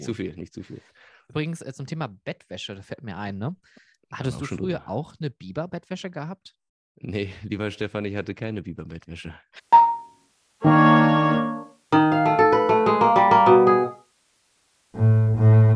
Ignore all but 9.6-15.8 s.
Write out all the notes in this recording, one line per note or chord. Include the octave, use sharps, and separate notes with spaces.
A#5
D#3 A#3 D4 C#5
D#3
F5
A3
A4
B4
A3
G#3
A#3
G3
A#3
B2
G#4
A2
A2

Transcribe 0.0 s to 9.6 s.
zu viel, nicht zu viel. Übrigens äh, zum Thema Bettwäsche, da fällt mir ein, ne? Hattest auch du früher drüber. auch eine Biber-Bettwäsche gehabt? Nee, lieber Stefan, ich hatte keine Biberbettwäsche.